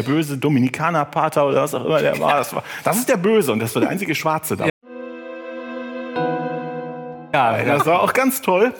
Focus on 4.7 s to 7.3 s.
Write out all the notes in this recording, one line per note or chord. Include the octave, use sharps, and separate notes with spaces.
B3 E4 C5
D#3 E3 C4 B4 F#5